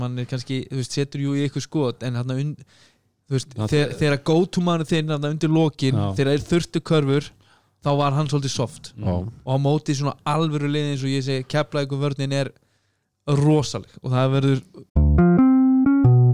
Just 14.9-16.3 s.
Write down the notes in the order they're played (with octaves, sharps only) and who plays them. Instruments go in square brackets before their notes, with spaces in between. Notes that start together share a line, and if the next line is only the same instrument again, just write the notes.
[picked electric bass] D2
F3
C4
C#4
B2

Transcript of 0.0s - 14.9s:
hann er kannski, þú veist, setur jú í ykkur skot en hann þú veist, þegar, þinn hann undir lokin, þegar er þurftu körfur þá var hann svolítið soft. Já. og á móti svona alvöru liðin eins og ég segi og vörnin er rosaleg. Og það verður